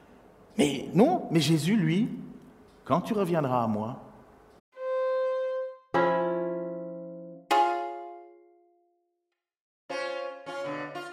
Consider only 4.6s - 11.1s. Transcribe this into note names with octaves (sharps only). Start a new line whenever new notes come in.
C5
F3 C#4 E4
F4 G#4 C#5 F5
C#4 F4 C5
C#4 F4
B2 D3
F4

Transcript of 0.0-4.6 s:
Mais non, mais Jésus, lui, quand tu reviendras à moi,